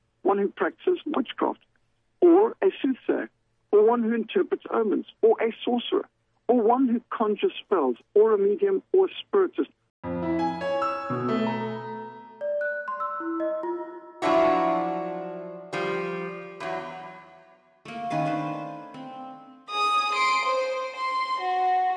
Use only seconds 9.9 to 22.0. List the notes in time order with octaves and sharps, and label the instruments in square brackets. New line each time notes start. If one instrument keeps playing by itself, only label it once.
[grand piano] F2
E4
G#5
C#5
E6
B2
A3
A#5
[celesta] D5
F#6
C6
E6
E4
D#5
F4
[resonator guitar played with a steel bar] F3 F#3 D4 E4 F#4
F3 G3
E2 F#3
[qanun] A3 A#3
D#3 C#4 B4 F5
D4 B4 C5
C4
[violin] G#4 D#6
C6 D7
C5
C6
F#4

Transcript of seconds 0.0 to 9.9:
one who practices witchcraft, or a soothsayer, or one who interprets omens, or a sorcerer, or one who conjures spells, or a medium, or a spiritist,